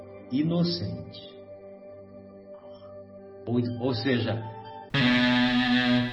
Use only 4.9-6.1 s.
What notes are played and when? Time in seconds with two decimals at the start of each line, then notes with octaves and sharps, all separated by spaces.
4.94 C#3
5.01 B2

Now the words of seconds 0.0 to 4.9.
inocente. Ou, ou seja,